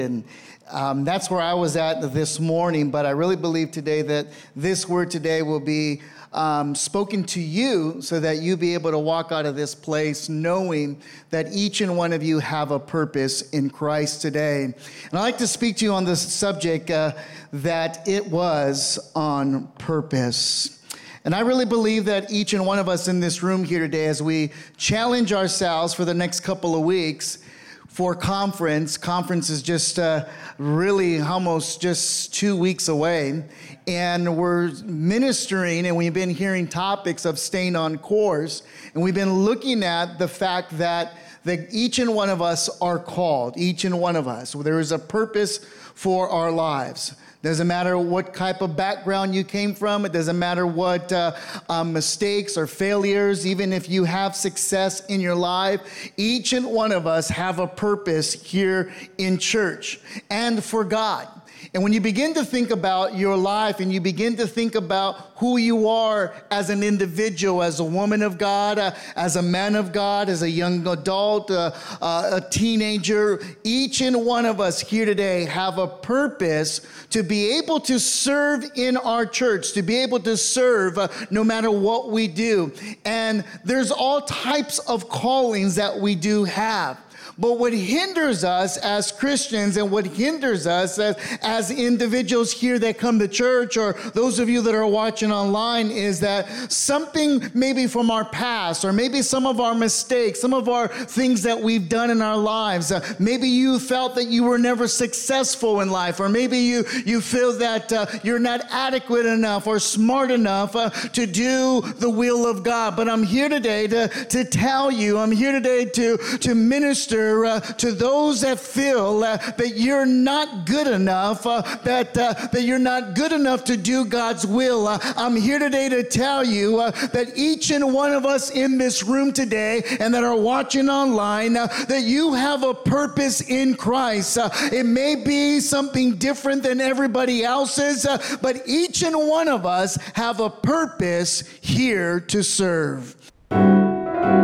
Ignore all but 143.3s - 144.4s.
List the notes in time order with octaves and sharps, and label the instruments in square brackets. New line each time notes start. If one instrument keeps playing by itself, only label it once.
[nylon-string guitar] D3 G3 C4 [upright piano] E4 F#4
[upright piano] E4
F4
[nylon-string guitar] D3 G3 C4 [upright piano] E4 F#4